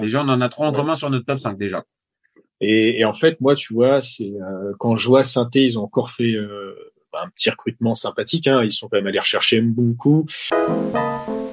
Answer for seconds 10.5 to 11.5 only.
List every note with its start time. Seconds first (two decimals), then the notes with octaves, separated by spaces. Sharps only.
10.52 E4 F4 G#4 B4 D#5 E5
10.68 E3 G#3 A#3 C4
10.93 C#2 A#3 D#5 A5 B5
11.28 A3 C4